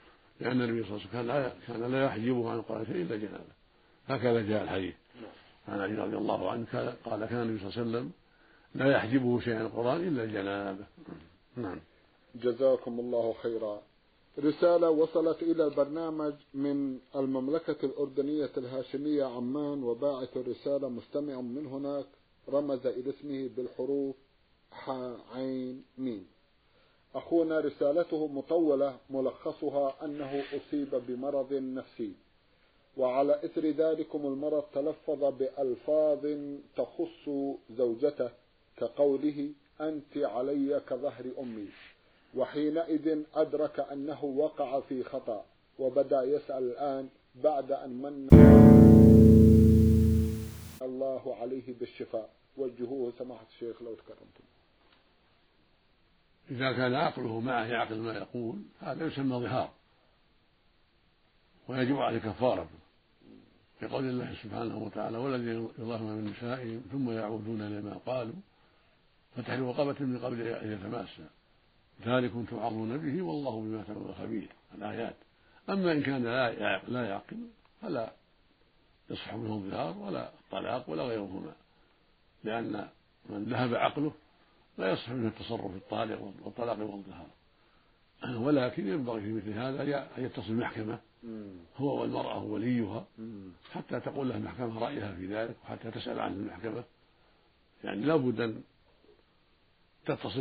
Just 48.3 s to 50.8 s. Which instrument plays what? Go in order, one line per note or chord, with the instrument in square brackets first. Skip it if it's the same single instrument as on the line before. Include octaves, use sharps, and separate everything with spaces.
[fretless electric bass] E2 A2 D3